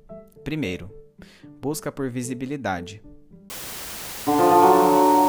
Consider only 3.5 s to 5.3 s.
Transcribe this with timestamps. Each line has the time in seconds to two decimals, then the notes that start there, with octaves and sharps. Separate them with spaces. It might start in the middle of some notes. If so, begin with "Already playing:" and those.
4.27 D3
4.39 F3
4.50 F3
4.62 F#3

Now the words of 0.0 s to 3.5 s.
Primeiro, busca por visibilidade.